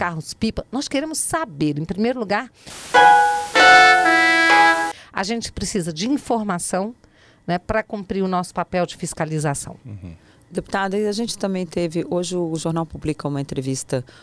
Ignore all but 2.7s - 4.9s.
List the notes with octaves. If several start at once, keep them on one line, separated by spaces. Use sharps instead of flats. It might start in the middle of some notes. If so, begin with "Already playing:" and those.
B4 F#5 G#5
F3 A4 F#5
E4
E3 G#4